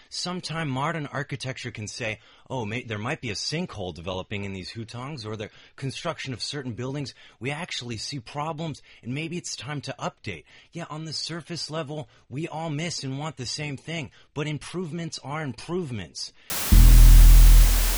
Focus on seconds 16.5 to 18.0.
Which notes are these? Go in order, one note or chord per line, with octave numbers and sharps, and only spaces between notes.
E1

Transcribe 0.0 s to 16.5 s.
Sometime modern architecture can say, oh, may, there might be a sinkhole developing in these Hutongs or the construction of certain buildings. We actually see problems and maybe it's time to update. Yeah, on the surface level, we all miss and want the same thing, but improvements are improvements.